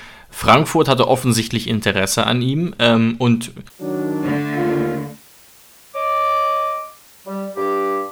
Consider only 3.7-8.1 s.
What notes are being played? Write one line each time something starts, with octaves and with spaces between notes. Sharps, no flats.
D#3 F#3 D4
D3 A3
D#2 F4
C#5 D#5 D6
G3
G2 G4